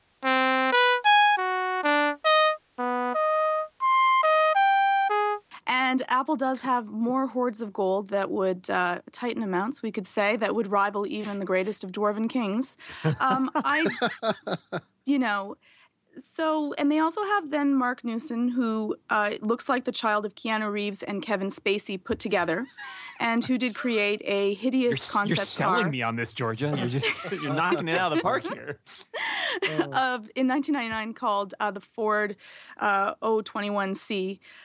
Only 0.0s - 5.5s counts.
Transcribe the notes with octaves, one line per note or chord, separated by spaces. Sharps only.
C4
B4
G#5
F#4
D4
D#5
B3
D#5
C6
D#5
G5
G#4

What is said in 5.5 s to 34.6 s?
And Apple does have more hoards of gold that would uh, titan amounts, we could say, that would rival even the greatest of dwarven kings. Um, I, you know, so, and they also have then Marc Newson, who uh, looks like the child of Keanu Reeves and Kevin Spacey put together, and who did create a hideous you're, concept You're selling car. me on this, Georgia. You're just you're knocking it out of the park here. of in 1999 called uh, the Ford uh, O21C.